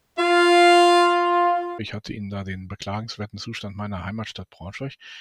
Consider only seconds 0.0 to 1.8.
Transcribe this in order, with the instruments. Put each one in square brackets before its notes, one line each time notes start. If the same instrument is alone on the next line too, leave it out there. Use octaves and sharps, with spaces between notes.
[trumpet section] F4 [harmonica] F5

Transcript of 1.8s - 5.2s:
Ich hatte Ihnen da den beklagenswerten Zustand meiner Heimatstadt Braunschweig